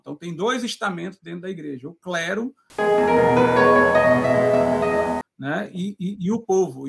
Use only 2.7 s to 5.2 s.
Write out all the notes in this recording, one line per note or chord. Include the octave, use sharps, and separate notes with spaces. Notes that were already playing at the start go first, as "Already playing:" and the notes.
G#3 G#4
E2
A#4
B2
E2 B4
G#3 C#5
E2 C#5
B2 D#5
B2
E5
G#3
E2 E5
G#3
D#5
E2